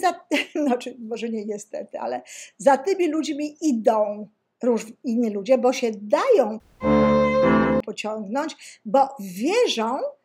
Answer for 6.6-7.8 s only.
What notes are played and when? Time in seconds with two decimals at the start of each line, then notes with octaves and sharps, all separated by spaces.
6.82 D2 D3 C5
7.41 D2 C3 E3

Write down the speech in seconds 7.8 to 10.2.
pociągnąć, bo wierzą,